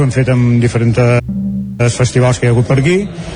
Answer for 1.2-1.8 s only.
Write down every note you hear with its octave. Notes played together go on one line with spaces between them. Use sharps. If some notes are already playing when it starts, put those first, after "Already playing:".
Already playing: C#2 B2
G3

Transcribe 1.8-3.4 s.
festivals que hi ha hagut per aquí,